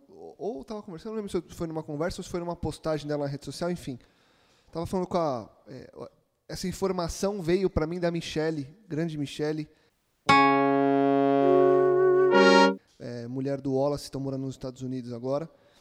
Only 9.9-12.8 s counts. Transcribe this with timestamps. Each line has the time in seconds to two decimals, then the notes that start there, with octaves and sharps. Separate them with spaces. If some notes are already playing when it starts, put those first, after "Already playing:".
10.29 C#3 C#4
11.41 F#4
12.32 G3 C#4 A#4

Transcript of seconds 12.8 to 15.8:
é, mulher do Wallace, estão morando nos Estados Unidos agora.